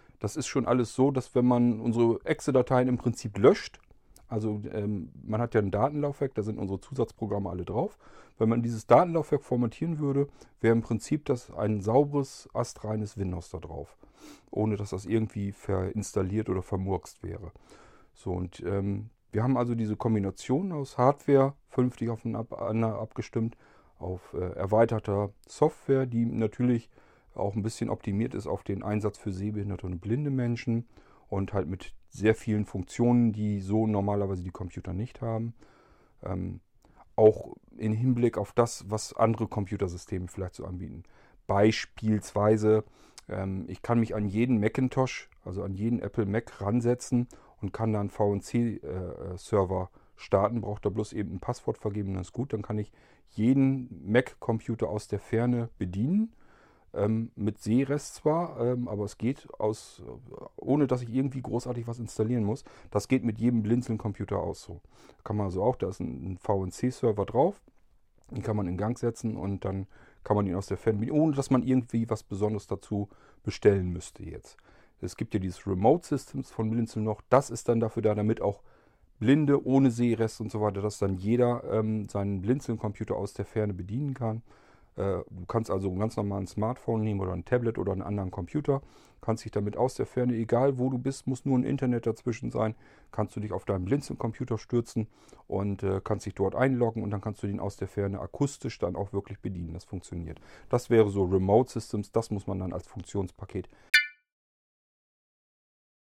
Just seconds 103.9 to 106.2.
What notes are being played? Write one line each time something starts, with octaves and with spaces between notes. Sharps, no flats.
F#6 A6 C7 D7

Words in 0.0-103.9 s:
das ist schon alles so, dass wenn man unsere Exe-Dateien im Prinzip löscht, also ähm, man hat ja ein Datenlaufwerk, da sind unsere Zusatzprogramme alle drauf. Wenn man dieses Datenlaufwerk formatieren würde, wäre im Prinzip das ein sauberes, astreines Windows da drauf. Ohne dass das irgendwie verinstalliert oder vermurkst wäre. So, und ähm, wir haben also diese Kombination aus Hardware vernünftig aufeinander abgestimmt, auf äh, erweiterter Software, die natürlich auch ein bisschen optimiert ist auf den Einsatz für sehbehinderte und blinde Menschen und halt mit sehr vielen Funktionen, die so normalerweise die Computer nicht haben. Ähm, auch im Hinblick auf das, was andere Computersysteme vielleicht so anbieten. Beispielsweise, ähm, ich kann mich an jeden Macintosh, also an jeden Apple Mac ransetzen und kann dann VNC-Server äh, starten, braucht da bloß eben ein Passwort vergeben, dann ist gut. Dann kann ich jeden Mac-Computer aus der Ferne bedienen ähm, mit Seerest zwar, ähm, aber es geht aus, ohne dass ich irgendwie großartig was installieren muss. Das geht mit jedem Blinzeln-Computer aus so. Kann man also auch, da ist ein, ein VNC-Server drauf. Den kann man in Gang setzen und dann kann man ihn aus der Ferne ohne dass man irgendwie was Besonderes dazu bestellen müsste jetzt. Es gibt ja dieses Remote Systems von Blinzeln noch. Das ist dann dafür da, damit auch Blinde ohne Seerest und so weiter, dass dann jeder ähm, seinen Blinzeln-Computer aus der Ferne bedienen kann. Äh, du kannst also ganz normal ein Smartphone nehmen oder ein Tablet oder einen anderen Computer, kannst dich damit aus der Ferne, egal wo du bist, muss nur ein Internet dazwischen sein, kannst du dich auf deinen Blinzeln-Computer stürzen und äh, kannst dich dort einloggen und dann kannst du den aus der Ferne akustisch dann auch wirklich bedienen. Das funktioniert. Das wäre so Remote Systems, das muss man dann als Funktionspaket